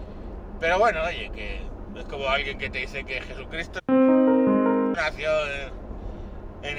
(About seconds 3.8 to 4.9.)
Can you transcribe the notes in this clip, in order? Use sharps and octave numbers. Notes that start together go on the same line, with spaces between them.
C4
D#4
A#4
G#3
A#4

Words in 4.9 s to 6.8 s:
nació en,